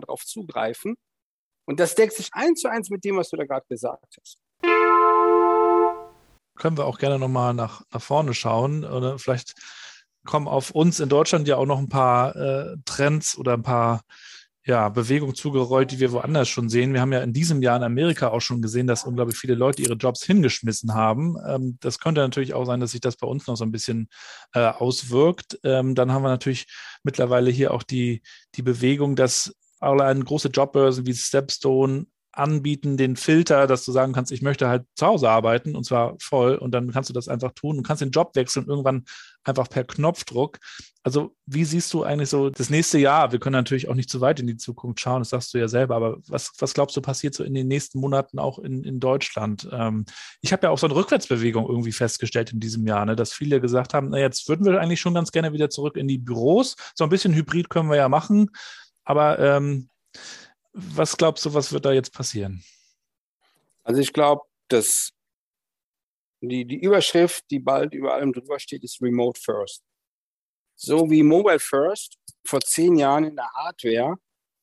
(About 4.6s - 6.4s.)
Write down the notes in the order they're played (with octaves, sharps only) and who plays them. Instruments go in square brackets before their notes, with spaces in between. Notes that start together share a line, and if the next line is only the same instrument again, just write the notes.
[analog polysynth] F4 A4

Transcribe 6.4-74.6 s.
können wir auch gerne nochmal nach, nach vorne schauen. Oder vielleicht kommen auf uns in Deutschland ja auch noch ein paar äh, Trends oder ein paar ja, Bewegungen zugerollt, die wir woanders schon sehen. Wir haben ja in diesem Jahr in Amerika auch schon gesehen, dass unglaublich viele Leute ihre Jobs hingeschmissen haben. Ähm, das könnte natürlich auch sein, dass sich das bei uns noch so ein bisschen äh, auswirkt. Ähm, dann haben wir natürlich mittlerweile hier auch die, die Bewegung, dass allein große Jobbörsen wie Stepstone anbieten, den Filter, dass du sagen kannst, ich möchte halt zu Hause arbeiten und zwar voll und dann kannst du das einfach tun und kannst den Job wechseln irgendwann einfach per Knopfdruck. Also wie siehst du eigentlich so das nächste Jahr? Wir können natürlich auch nicht zu weit in die Zukunft schauen, das sagst du ja selber, aber was, was glaubst du passiert so in den nächsten Monaten auch in, in Deutschland? Ähm, ich habe ja auch so eine Rückwärtsbewegung irgendwie festgestellt in diesem Jahr, ne, dass viele gesagt haben, na jetzt würden wir eigentlich schon ganz gerne wieder zurück in die Büros. So ein bisschen Hybrid können wir ja machen, aber ähm, was glaubst du, was wird da jetzt passieren? Also ich glaube, dass die, die Überschrift, die bald über allem drüber steht, ist Remote First. So wie Mobile First vor zehn Jahren in der Hardware,